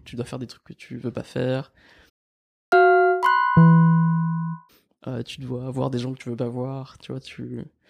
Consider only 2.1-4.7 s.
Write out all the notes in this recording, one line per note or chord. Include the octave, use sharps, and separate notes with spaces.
F#4 F5 F6
B5 C6 F#6
E3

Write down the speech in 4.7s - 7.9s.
Euh, tu dois avoir des gens que tu veux pas voir. Tu vois tu